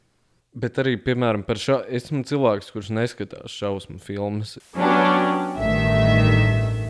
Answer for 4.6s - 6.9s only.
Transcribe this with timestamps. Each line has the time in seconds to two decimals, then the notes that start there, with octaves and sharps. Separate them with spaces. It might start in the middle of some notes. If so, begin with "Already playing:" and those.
4.79 F#3 B3 C#4 D4 G4
5.57 A1 G2 D#3 A3 E5